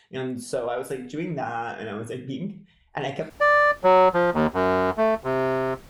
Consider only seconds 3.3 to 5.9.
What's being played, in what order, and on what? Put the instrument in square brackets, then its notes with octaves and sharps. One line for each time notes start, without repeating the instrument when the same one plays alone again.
[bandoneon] D5
F#3
F3
D#2
F#2
A3
C3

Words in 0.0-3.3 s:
And so I was like doing that and I was like being And I kept